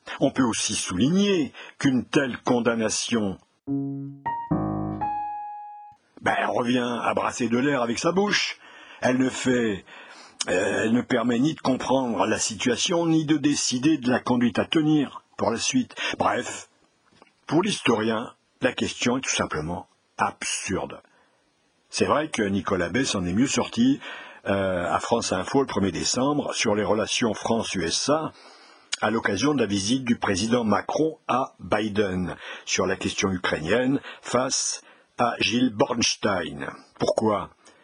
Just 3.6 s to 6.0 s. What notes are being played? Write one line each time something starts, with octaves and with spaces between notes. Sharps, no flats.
C#3
A#5
G#1
G#5